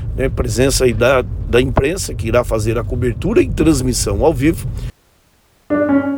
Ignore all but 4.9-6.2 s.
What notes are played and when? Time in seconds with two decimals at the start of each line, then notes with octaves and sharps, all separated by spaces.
5.70 D4
5.89 C#4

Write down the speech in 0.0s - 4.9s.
né, presença aí da, da imprensa que irá fazer a cobertura e transmissão ao vivo,